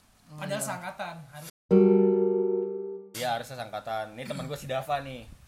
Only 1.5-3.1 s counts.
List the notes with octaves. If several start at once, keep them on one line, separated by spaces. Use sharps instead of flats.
G3 F#4 A4 A#4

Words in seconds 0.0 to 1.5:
Padahal sangkatan harus.